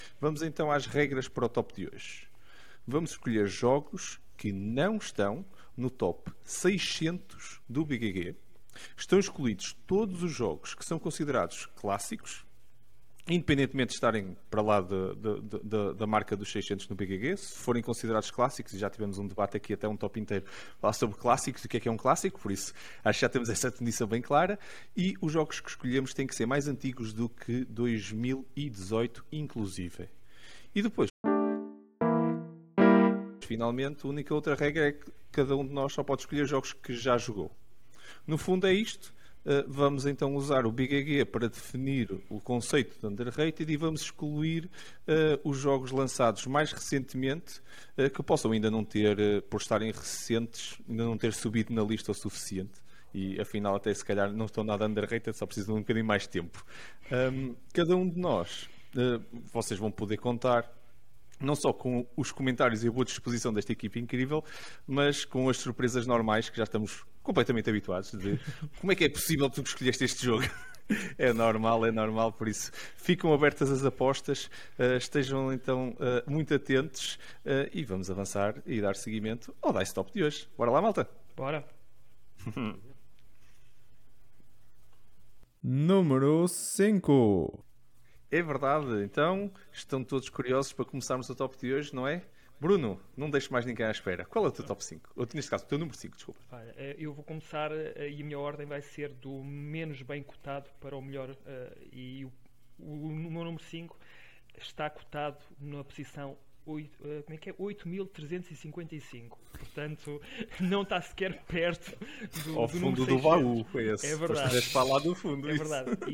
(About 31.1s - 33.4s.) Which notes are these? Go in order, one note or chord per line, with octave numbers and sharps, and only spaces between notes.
A3 D4 G4
E3 A#3 E4 A#4
G3 A#3 E4 A#4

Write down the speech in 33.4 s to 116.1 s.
finalmente, a única outra regra é que cada um de nós só pode escolher jogos que já jogou. No fundo é isto. Uh, vamos então usar o BGG para definir o conceito de underrated e vamos excluir uh, os jogos lançados mais recentemente uh, que possam ainda não ter, por estarem recentes, ainda não ter subido na lista o suficiente e afinal até se calhar não estão nada underrated, só precisam de um bocadinho mais tempo. Um, cada um de nós, vocês vão poder contar não só com os comentários e a boa disposição desta equipe incrível, mas com as surpresas normais que já estamos completamente habituados de como é que é possível que tu escolheste este jogo. É normal, é normal, por isso ficam abertas as apostas, uh, estejam então uh, muito atentos uh, e vamos avançar e dar seguimento ao Dice Top de hoje. Bora lá, malta? Bora! Número 5 é verdade. Então, estão todos curiosos para começarmos o top de hoje, não é? Bruno, não deixe mais ninguém à espera. Qual é o teu top 5? Ou, neste caso, o teu número 5, desculpa. Olha, eh, eu vou começar eh, e a minha ordem vai ser do menos bem cotado para o melhor. Eh, e o, o, o meu número 5 está cotado na posição 8, uh, como é que é? 8.355. Portanto, não está sequer perto do, Ao do fundo do baú. Esse. É verdade. para lá do fundo. É isso. verdade.